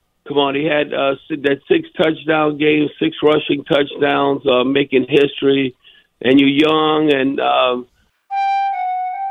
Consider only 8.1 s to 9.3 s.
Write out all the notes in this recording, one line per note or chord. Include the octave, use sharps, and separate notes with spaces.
G5
F#5
G5